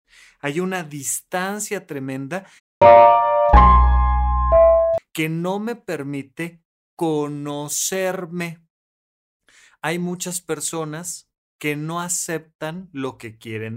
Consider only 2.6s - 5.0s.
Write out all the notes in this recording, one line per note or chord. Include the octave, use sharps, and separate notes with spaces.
D5 F5 A#5 D6
B1 G#5 C6
E5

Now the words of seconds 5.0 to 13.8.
que no me permite conocerme. Hay muchas personas que no aceptan lo que quieren.